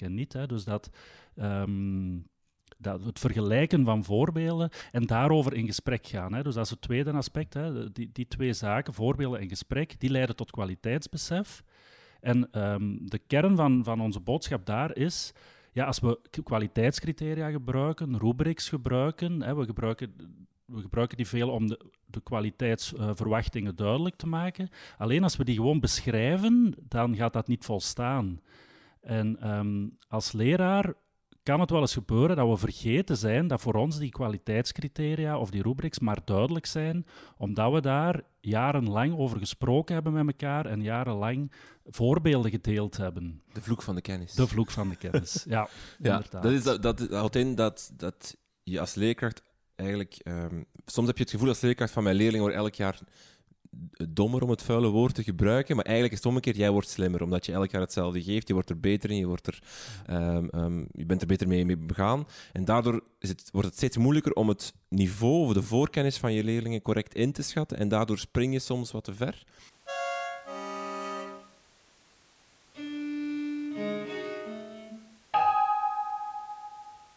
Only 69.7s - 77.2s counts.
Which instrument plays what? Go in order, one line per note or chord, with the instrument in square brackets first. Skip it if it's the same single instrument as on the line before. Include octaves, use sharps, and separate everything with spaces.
[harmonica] C#5 F5 F#5
G3 C#4 D#5
[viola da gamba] D4
D3 G#3 D#4
D#4 F#4 G#4
A3
[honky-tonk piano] G5 G#5 D#6 E7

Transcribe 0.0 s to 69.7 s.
en niet. Hè. Dus dat... ehm, dat, het vergelijken van voorbeelden en daarover in gesprek gaan. Hè. Dus dat is het tweede aspect. Hè. Die, die twee zaken, voorbeelden en gesprek, die leiden tot kwaliteitsbesef. En ehm, de kern van, van onze boodschap daar is, ja, als we kwaliteitscriteria gebruiken, rubrics gebruiken, hè, we, gebruiken we gebruiken die veel om de, de kwaliteitsverwachtingen duidelijk te maken. Alleen als we die gewoon beschrijven, dan gaat dat niet volstaan. En ehm, als leraar kan het wel eens gebeuren dat we vergeten zijn dat voor ons die kwaliteitscriteria of die rubrics maar duidelijk zijn, omdat we daar jarenlang over gesproken hebben met elkaar en jarenlang voorbeelden gedeeld hebben. De vloek van de kennis. De vloek van de kennis. Ja, Ja, inderdaad. dat, is, dat, dat houdt in dat, dat je als leerkracht eigenlijk... ehm, soms heb je het gevoel als leerkracht van mijn leerling wordt elk jaar dommer om het vuile woord te gebruiken, maar eigenlijk is het omgekeerd, jij wordt slimmer, omdat je elk jaar hetzelfde geeft, je wordt er beter in, je, wordt er, ehm, ehm, je bent er beter mee, mee begaan. En daardoor is het, wordt het steeds moeilijker om het niveau of de voorkennis van je leerlingen correct in te schatten, en daardoor spring je soms wat te ver